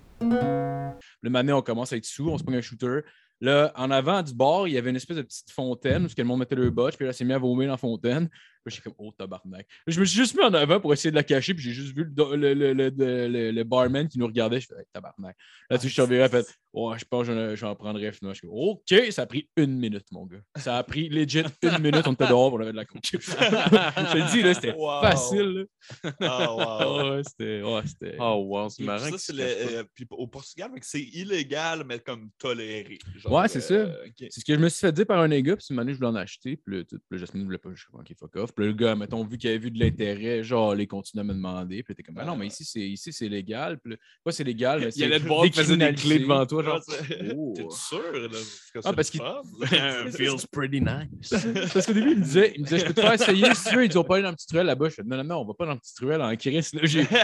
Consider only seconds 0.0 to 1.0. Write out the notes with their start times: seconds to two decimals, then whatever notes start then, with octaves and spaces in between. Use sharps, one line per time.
0.21 A#3
0.31 B3
0.41 C#3